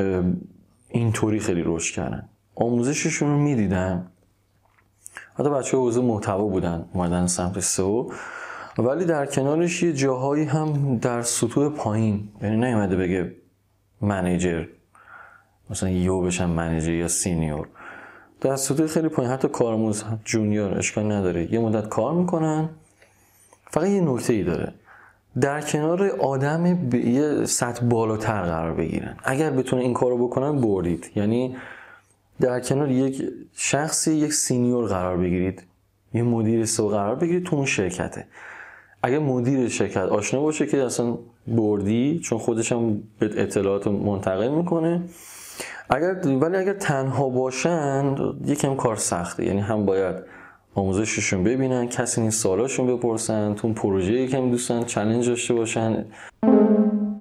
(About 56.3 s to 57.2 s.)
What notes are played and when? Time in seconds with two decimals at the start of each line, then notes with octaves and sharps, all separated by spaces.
56.43 A3
56.47 C4
56.52 G#3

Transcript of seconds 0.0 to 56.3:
اینطوری خیلی رشد کردن. آموزششون رو می‌دیدم. حتی بچه حوزه محتوا بودن اومدن سمت سئو. ولی در کنارش یه جاهایی هم در سطوح پایین یعنی نیومده بگه manager مثلا یو بشن manager یا senior. در سطوح خیلی پایین حتی کارآموز junior اشکال نداره. یه مدت کار می‌کنن. فقط یه نکته ای داره. در کنار آدم به یه سطح بالاتر قرار بگیرن. اگر بتونه این کارو بکنن بردید. یعنی در کنار یک شخصی یک senior قرار بگیرید. یه مدیر سو قرار بگیرید تو اون شرکته. اگر مدیر شرکت آشنا باشه که اصلا بردی چون خودش هم به اطلاعات منتقل می‌کنه. اگر ولی اگر تنها باشن یکم کار سخته. یعنی هم باید آموزششون ببینن کسی نیست سوالاشون بپرسن تو پروژه یکم دوستن چلنج داشته باشن